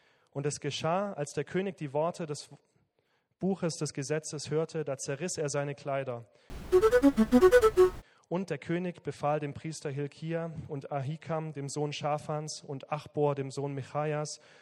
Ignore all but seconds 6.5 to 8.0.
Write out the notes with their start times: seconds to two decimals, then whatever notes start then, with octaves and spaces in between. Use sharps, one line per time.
6.72 F#4
6.82 A4
6.92 B4
7.03 C#4
7.17 A3
7.32 B3
7.41 F#4
7.52 B4
7.62 A4
7.77 F#4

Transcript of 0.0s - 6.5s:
Und es geschah, als der König die Worte des Buches des Gesetzes hörte, da zerriss er seine Kleider.